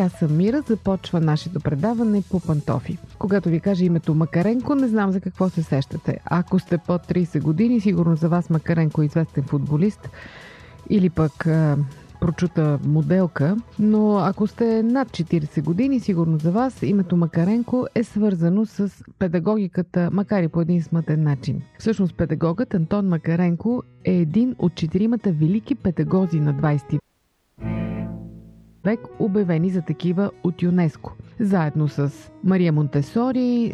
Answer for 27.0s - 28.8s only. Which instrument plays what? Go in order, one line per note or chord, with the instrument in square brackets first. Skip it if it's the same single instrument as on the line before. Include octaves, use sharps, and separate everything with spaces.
[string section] A1 A2 F3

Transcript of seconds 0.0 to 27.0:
Аз съм Мира. Започва нашето предаване по пантофи. Когато ви кажа името Макаренко, не знам за какво се сещате. Ако сте под 30 години, сигурно за вас Макаренко е известен футболист или пък прочута моделка, но ако сте над 40 години, сигурно за вас името Макаренко е свързано с педагогиката, макар и по един смътен начин. Всъщност педагогът Антон Макаренко е един от четиримата велики педагози на 20